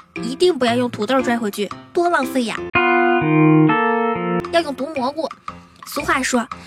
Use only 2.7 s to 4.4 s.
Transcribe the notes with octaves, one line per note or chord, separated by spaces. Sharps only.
B3 F4
D#3
A#3 A4
F3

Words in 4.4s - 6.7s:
要用毒蘑菇。俗话说，